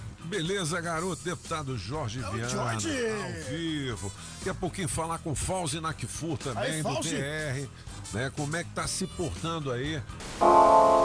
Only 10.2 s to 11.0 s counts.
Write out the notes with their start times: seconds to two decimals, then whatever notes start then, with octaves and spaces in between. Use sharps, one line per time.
10.41 F3 G#3 A3 C#4